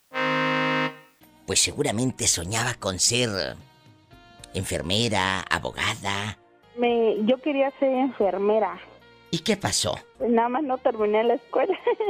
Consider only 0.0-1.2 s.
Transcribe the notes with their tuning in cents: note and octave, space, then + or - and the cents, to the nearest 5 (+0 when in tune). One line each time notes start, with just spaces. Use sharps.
D#3 +0 C4 -10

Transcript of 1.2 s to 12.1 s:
pues seguramente soñaba con ser enfermera, abogada. Me, yo quería ser enfermera. ¿Y qué pasó? Nada más no terminé la escuela.